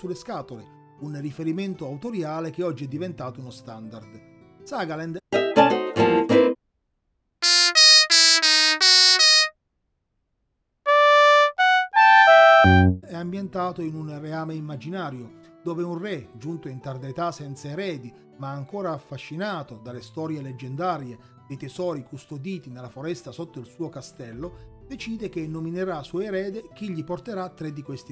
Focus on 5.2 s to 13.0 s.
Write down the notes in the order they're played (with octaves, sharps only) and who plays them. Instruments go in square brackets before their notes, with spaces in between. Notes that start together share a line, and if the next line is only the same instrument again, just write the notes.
[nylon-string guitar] G4 D#5 E5
C3 C#4 A4 D5 G#5 A5
D#4 F#4 C5
E2 F3 G3 A#3 A5
A#3 C4 D#4 E4 B4
[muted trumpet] F4
D#5
E4
D#4
F#4
D#5
[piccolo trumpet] D5
F#5
[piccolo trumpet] G5 [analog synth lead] A5
[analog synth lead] E5
F#2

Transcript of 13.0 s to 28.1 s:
è ambientato in un reame immaginario, dove un re, giunto in tarda età senza eredi, ma ancora affascinato dalle storie leggendarie dei tesori custoditi nella foresta sotto il suo castello, decide che nominerà suo erede chi gli porterà tre di questi